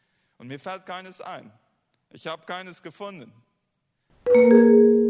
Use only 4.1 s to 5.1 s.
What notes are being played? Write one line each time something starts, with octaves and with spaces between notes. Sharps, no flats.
B4
A#3
A#4
G#4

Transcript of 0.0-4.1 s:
Und mir fällt keines ein. Ich habe keines gefunden.